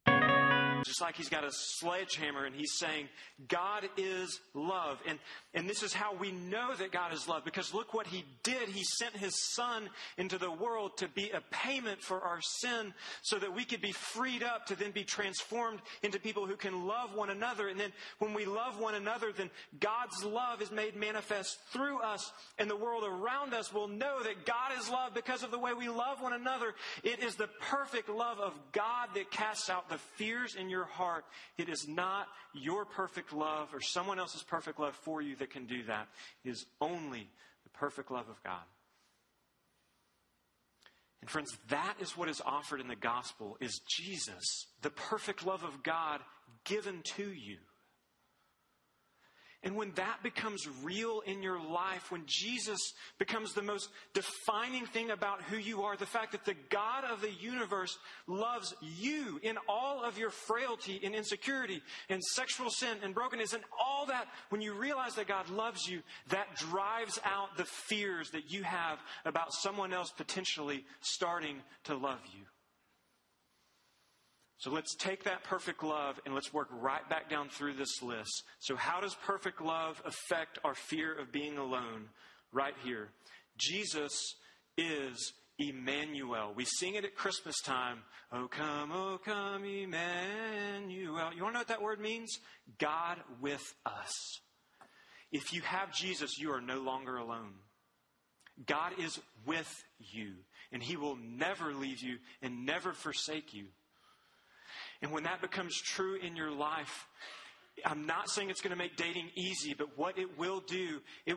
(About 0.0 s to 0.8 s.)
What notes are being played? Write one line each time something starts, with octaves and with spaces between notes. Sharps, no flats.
C#3 B3 C#5
D#5
C#5
B4